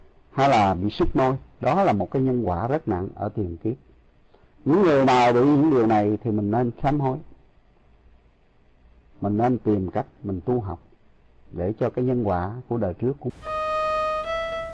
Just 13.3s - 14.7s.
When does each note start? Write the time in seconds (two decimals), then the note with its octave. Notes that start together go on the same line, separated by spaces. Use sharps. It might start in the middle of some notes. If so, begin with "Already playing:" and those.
13.45 D#5
14.26 E5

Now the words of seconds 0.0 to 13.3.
hay là bị sức môi. Đó là một cái nhân quả rất nặng ở tiền kiếp những người nào bị những điều này thì mình nên sám hối. Mình nên tìm cách mình tu học để cho cái nhân quả của đời trước của